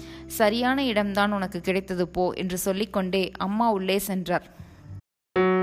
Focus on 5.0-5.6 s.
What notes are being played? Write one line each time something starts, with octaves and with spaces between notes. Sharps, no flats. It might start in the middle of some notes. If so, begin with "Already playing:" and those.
F#3